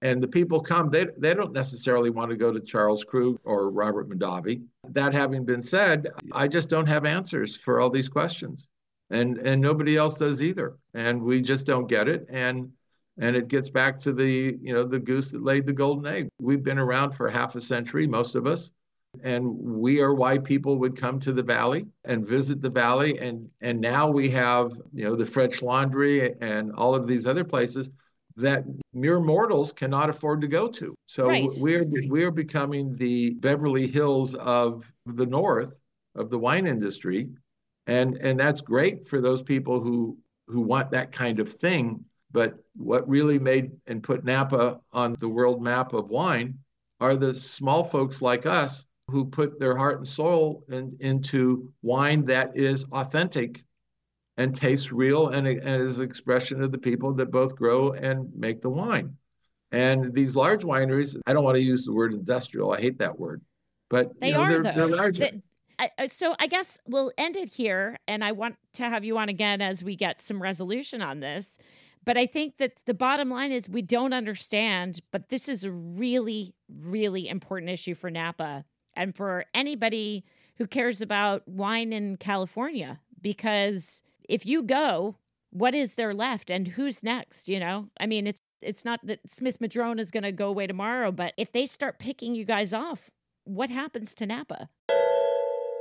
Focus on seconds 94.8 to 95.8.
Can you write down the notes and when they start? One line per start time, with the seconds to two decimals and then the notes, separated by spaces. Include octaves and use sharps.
94.89 A#4 B4 C#5 E5 A5